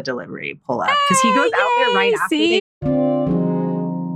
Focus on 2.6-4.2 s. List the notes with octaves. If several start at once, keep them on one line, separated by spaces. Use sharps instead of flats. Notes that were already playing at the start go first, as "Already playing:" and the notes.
D3 C4 F4 D5
F3 G3 G#3 D#4 F#4 G#4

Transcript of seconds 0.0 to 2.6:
delivery pull up because he goes out there right after see?